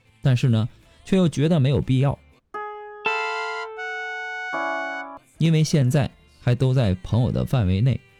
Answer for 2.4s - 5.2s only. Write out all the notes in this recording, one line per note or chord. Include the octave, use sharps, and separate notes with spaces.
G#4
A4 F5 G5 B5 C6
F#5
C#4 E4 D5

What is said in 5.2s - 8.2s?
因为现在还都在朋友的范围内，